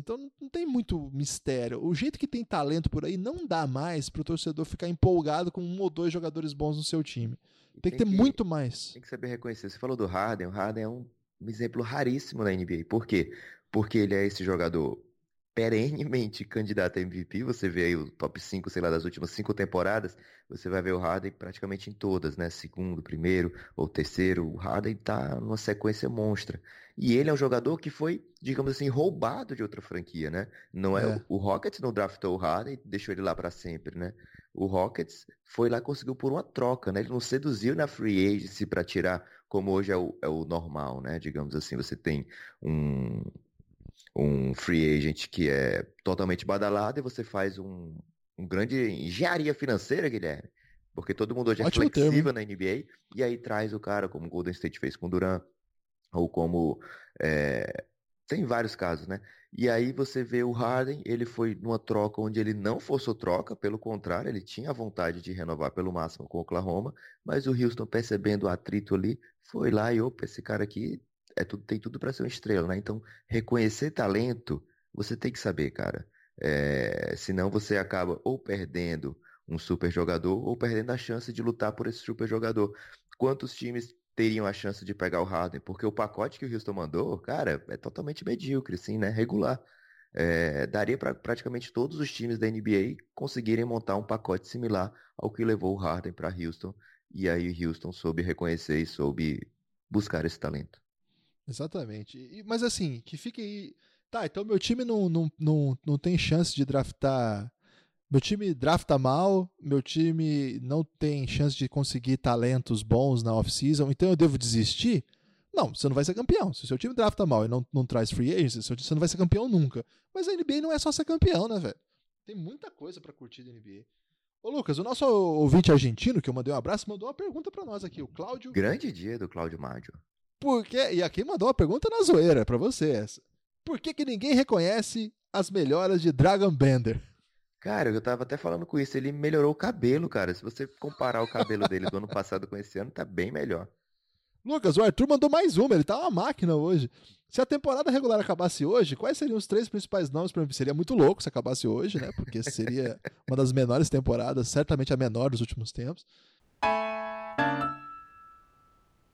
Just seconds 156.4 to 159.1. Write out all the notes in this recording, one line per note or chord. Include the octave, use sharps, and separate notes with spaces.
A3 G#5 B5
C#3 A#3 D4 A5 G#6
E6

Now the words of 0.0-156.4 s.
Então não tem muito mistério. O jeito que tem talento por aí não dá mais para o torcedor ficar empolgado com um ou dois jogadores bons no seu time. Tem, tem que ter que, muito mais. Tem que saber reconhecer. Você falou do Harden. O Harden é um exemplo raríssimo na NBA. Por quê? Porque ele é esse jogador perenemente candidato a MVP. Você vê aí o top 5, sei lá, das últimas cinco temporadas, você vai ver o Harden praticamente em todas, né? Segundo, primeiro ou terceiro. O Harden tá numa sequência monstra. E ele é um jogador que foi, digamos assim, roubado de outra franquia, né? Não é, é. o Rockets não draftou o Harden e deixou ele lá para sempre, né? O Rockets foi lá e conseguiu por uma troca, né? Ele não seduziu na free agency para tirar, como hoje é o, é o normal, né? Digamos assim, você tem um, um free agent que é totalmente badalado e você faz um, um grande engenharia financeira, Guilherme. Porque todo mundo hoje é Ótimo flexível termo. na NBA e aí traz o cara, como o Golden State fez com o Durant, ou como. É, tem vários casos, né? E aí você vê o Harden, ele foi numa troca onde ele não forçou troca, pelo contrário, ele tinha a vontade de renovar pelo máximo com o Oklahoma, mas o Houston, percebendo o atrito ali, foi lá e, opa, esse cara aqui é tudo, tem tudo para ser uma estrela, né? Então, reconhecer talento, você tem que saber, cara. É, senão você acaba ou perdendo um super jogador ou perdendo a chance de lutar por esse super jogador. Quantos times teriam a chance de pegar o Harden? Porque o pacote que o Houston mandou, cara, é totalmente medíocre, sim, né? Regular. é, daria para praticamente todos os times da NBA conseguirem montar um pacote similar ao que levou o Harden para Houston. E aí Houston soube reconhecer e soube buscar esse talento. Exatamente. E, mas assim, que fique aí. Tá, então meu time não, não, não, não tem chance de draftar. Meu time drafta mal, meu time não tem chance de conseguir talentos bons na off-season, então eu devo desistir? Não, você não vai ser campeão. Se o seu time drafta mal e não, não traz free agents, você não vai ser campeão nunca. Mas a NBA não é só ser campeão, né, velho? Tem muita coisa para curtir da NBA. Ô, Lucas, o nosso ouvinte argentino, que eu mandei um abraço, mandou uma pergunta para nós aqui, o Cláudio. Grande dia do Cláudio Mádio. Por que... E aqui mandou uma pergunta na zoeira para você essa. Por que, que ninguém reconhece as melhoras de Dragon Bender? Cara, eu tava até falando com isso, ele melhorou o cabelo, cara. Se você comparar o cabelo dele do ano passado com esse ano, tá bem melhor. Lucas, o Arthur mandou mais uma, ele tá uma máquina hoje. Se a temporada regular acabasse hoje, quais seriam os três principais nomes para mim? Seria muito louco se acabasse hoje, né? Porque seria uma das menores temporadas, certamente a menor dos últimos tempos.